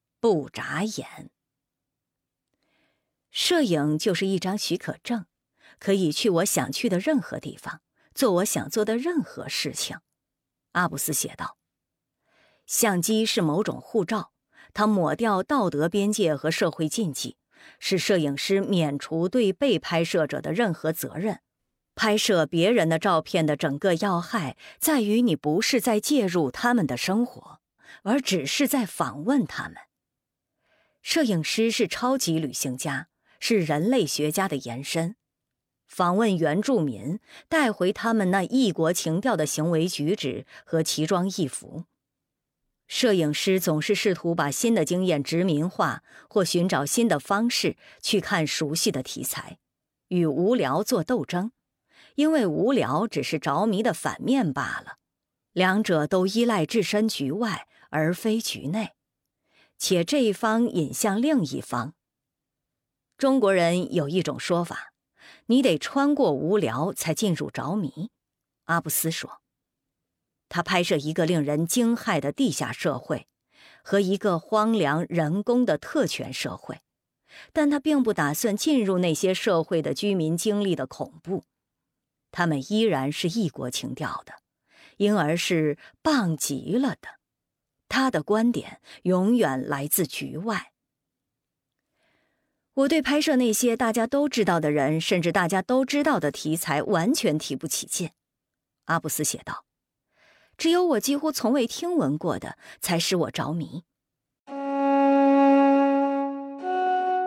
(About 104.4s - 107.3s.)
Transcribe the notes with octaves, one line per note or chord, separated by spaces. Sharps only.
C#4
F#4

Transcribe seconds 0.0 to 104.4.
不眨眼。摄影就是一张许可证，可以去我想去的任何地方。做我想做的任何事情，阿布斯写道。相机是某种护照，它抹掉道德边界和社会禁忌，使摄影师免除对被拍摄者的任何责任。拍摄别人的照片的整个要害在于，你不是在介入他们的生活，而只是在访问他们。摄影师是超级旅行家，是人类学家的延伸。访问原住民，带回他们那异国情调的行为举止和奇装异服。摄影师总是试图把新的经验殖民化，或寻找新的方式去看熟悉的题材，与无聊做斗争，因为无聊只是着迷的反面罢了。两者都依赖置身局外而非局内，且这一方引向另一方。中国人有一种说法。你得穿过无聊才进入着迷，阿布斯说。他拍摄一个令人惊骇的地下社会，和一个荒凉人工的特权社会，但他并不打算进入那些社会的居民经历的恐怖，他们依然是异国情调的，因而是棒极了的。他的观点永远来自局外。我对拍摄那些大家都知道的人，甚至大家都知道的题材完全提不起劲，阿布斯写道。只有我几乎从未听闻过的，才使我着迷。